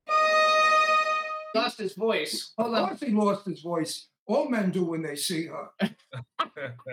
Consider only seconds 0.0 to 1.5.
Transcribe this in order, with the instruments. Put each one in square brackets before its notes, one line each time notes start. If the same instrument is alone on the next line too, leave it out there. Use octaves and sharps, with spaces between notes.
[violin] D#5 [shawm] D#6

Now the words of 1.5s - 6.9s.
lost his voice. Of Hold on. he lost his voice. All men do when they see her.